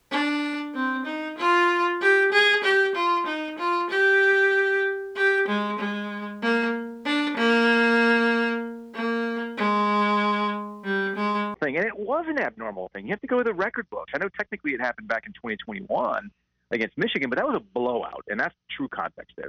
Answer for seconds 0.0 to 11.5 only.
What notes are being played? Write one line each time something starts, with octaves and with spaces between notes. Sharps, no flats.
D4
C4
D#4
F4
G4
G#4
G4
F4
D#4
F4
G4
G4
G#3
G#3
A#3
D4
A#3
A#3
G#3
G3
G#3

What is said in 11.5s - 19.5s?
thing," and it was an abnormal thing. You have to go to the record books. I know technically it happened back in 2021 against Michigan, but that was a blowout, and that's true context there.